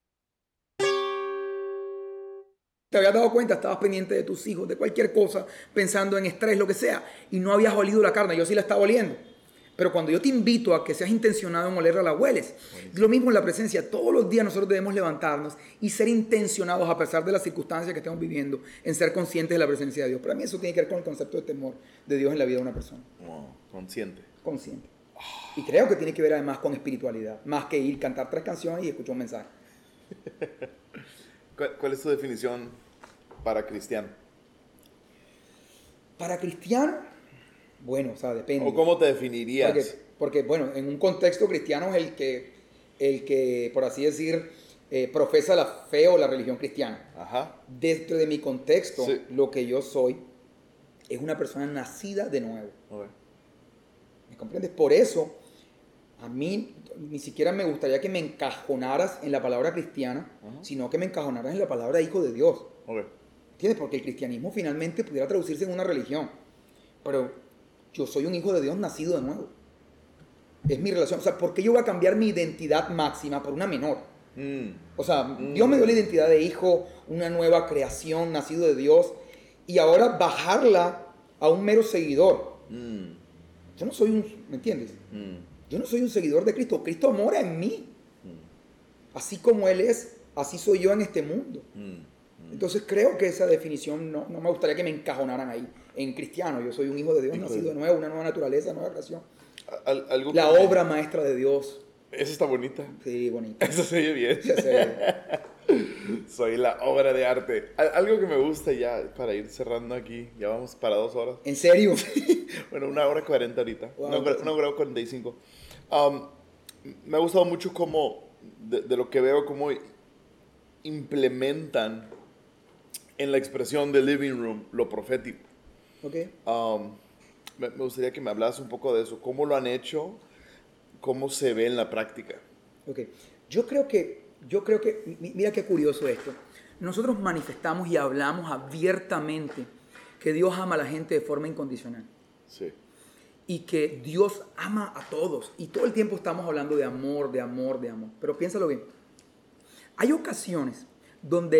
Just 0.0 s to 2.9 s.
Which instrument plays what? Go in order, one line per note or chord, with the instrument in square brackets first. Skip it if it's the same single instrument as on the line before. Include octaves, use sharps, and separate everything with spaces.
[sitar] G4 C#5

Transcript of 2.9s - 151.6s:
te habías dado cuenta, estabas pendiente de tus hijos, de cualquier cosa, pensando en estrés, lo que sea, y no habías olido la carne, yo sí la estaba oliendo. Pero cuando yo te invito a que seas intencionado en olerla, la hueles. Lo mismo en la presencia. Todos los días nosotros debemos levantarnos y ser intencionados a pesar de las circunstancias que estemos viviendo en ser conscientes de la presencia de Dios. Para mí eso tiene que ver con el concepto de temor de Dios en la vida de una persona. consciente. Consciente. Y creo que tiene que ver además con espiritualidad, más que ir cantar tres canciones y escuchar un mensaje. ¿Cuál es tu definición para cristiano? Para cristiano, bueno, o sea, depende. ¿O cómo te definirías? Porque, bueno, en un contexto cristiano es el que, el que por así decir, eh, profesa la fe o la religión cristiana. Ajá. Dentro de mi contexto, lo que yo soy es una persona nacida de nuevo. ¿Me comprendes? Por eso, a mí ni siquiera me gustaría que me encajonaras en la palabra cristiana, sino que me encajonaras en la palabra hijo de Dios. ¿Entiendes? Porque el cristianismo finalmente pudiera traducirse en una religión. Pero yo soy un hijo de Dios nacido de nuevo. Es mi relación. O sea, ¿por qué yo voy a cambiar mi identidad máxima por una menor? Mm. O sea, mm. Dios me dio la identidad de hijo, una nueva creación, nacido de Dios, y ahora bajarla a un mero seguidor. Mm. Yo no soy un, ¿me entiendes? Yo no soy un seguidor de Cristo. Cristo mora en mí. Así como Él es, así soy yo en este mundo. Entonces creo que esa definición no, me gustaría que me encajonaran ahí. En cristiano, yo soy un hijo de Dios, nacido de nuevo, una nueva naturaleza, nueva creación. la obra maestra de Dios. Esa está bonita. Sí, bonita. Eso se oye bien. Soy la obra de arte. Algo que me gusta ya, para ir cerrando aquí, ya vamos para dos horas. ¿En serio? bueno, una hora cuarenta ahorita. una, hora cuarenta y cinco. Um, me ha gustado mucho cómo, de, lo que veo, cómo implementan en la expresión de living room lo profético. Ok. Um, me, gustaría que me hablas un poco de eso. ¿Cómo lo han hecho? ¿Cómo se ve en la práctica? Ok. Yo creo que, yo creo que, mira qué curioso esto. Nosotros manifestamos y hablamos abiertamente que Dios ama a la gente de forma incondicional. Sí. Y que Dios ama a todos. Y todo el tiempo estamos hablando de amor, de amor, de amor. Pero piénsalo bien. Hay ocasiones donde